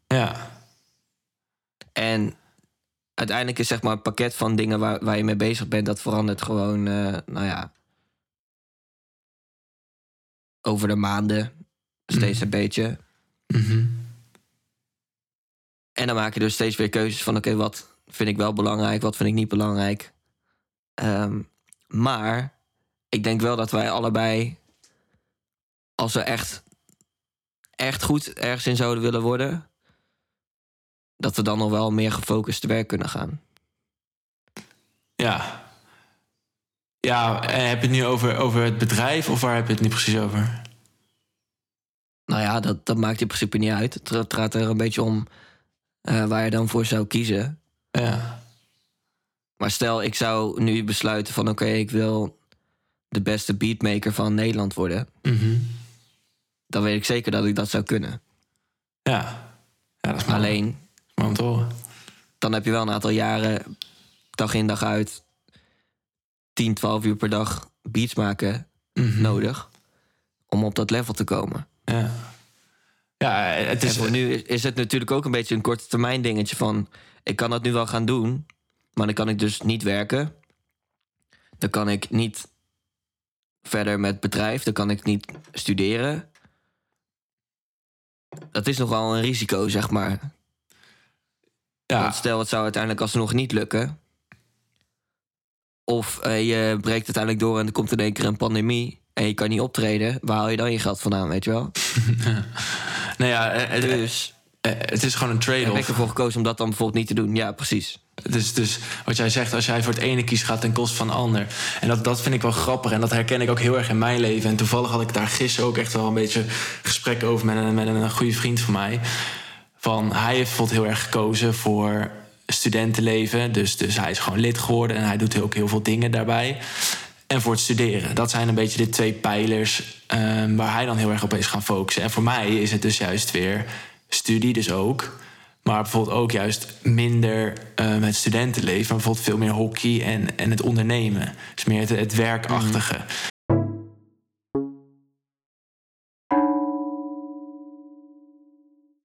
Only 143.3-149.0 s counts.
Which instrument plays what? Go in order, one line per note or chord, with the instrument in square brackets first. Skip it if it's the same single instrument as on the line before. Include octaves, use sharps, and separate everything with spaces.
[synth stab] G#2 C#3 A#3 E4
C#3
[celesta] D4 D#4 C#5 F#5 B5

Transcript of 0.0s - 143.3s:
Ja, En uiteindelijk is zeg maar een pakket van dingen waar, waar je mee bezig bent... dat verandert gewoon, eh, nou ja... over de maanden steeds een beetje. Mhm. En dan maak je dus steeds weer keuzes van... oké, wat vind ik wel belangrijk, wat vind ik niet belangrijk. Ehm, maar ik denk wel dat wij allebei... als we echt, echt goed ergens in zouden willen worden... dat we dan nog wel meer gefocust te werk kunnen gaan. ja. Ja, en heb je het nu over, over het bedrijf of waar heb je het nu precies over? Nou ja, dat, dat maakt in principe niet uit. Het, het gaat er een beetje om eh, waar je dan voor zou kiezen. Ja. Maar stel, ik zou nu besluiten van... oké, ik wil de beste beatmaker van Nederland worden. Mhm. Dan weet ik zeker dat ik dat zou kunnen. Ja. Ja, dat is. Alleen, Mooi om te horen. dan heb je wel een aantal jaren... dag in dag uit... 10, 12 uur per dag beats maken Mhm. nodig... om op dat level te komen. Ja. Ja, het En is... voor nu is- is het natuurlijk ook een beetje een korte termijn dingetje van... ik kan dat nu wel gaan doen, maar dan kan ik dus niet werken. Dan kan ik niet verder met bedrijf, dan kan ik niet studeren. Dat is nogal een risico, zeg maar. Ja. Want stel, het zou uiteindelijk alsnog niet lukken. Of eh, je breekt uiteindelijk door en er komt in één keer een pandemie... en je kan niet optreden, waar haal je dan je geld vandaan, weet je wel? Nou ja, eh, het, Dus eh, het is gewoon een heb ik trade-off. ervoor gekozen om dat dan bijvoorbeeld niet te doen. Ja, precies. Dus, dus wat jij zegt, als jij voor het ene kiest, gaat ten koste van de ander. En dat, dat vind ik wel grappig. En dat herken ik ook heel erg in mijn leven. En toevallig had ik daar gisteren ook echt wel een beetje gesprek over met een, met een goede vriend van mij. Van hij heeft bijvoorbeeld heel erg gekozen voor studentenleven. Dus, dus hij is gewoon lid geworden en hij doet ook heel veel dingen daarbij. En voor het studeren. Dat zijn een beetje de twee pijlers ehm, waar hij dan heel erg op is gaan focussen. En voor mij is het dus juist weer studie, dus ook. Maar bijvoorbeeld ook juist minder eh, met studentenleven. Maar bijvoorbeeld veel meer hockey en, en het ondernemen. Dus meer het, het werkachtige.